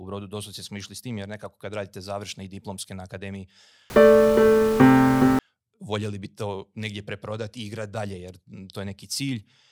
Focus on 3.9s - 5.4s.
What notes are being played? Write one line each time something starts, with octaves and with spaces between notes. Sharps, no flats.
A3 D5
A3
C3
C3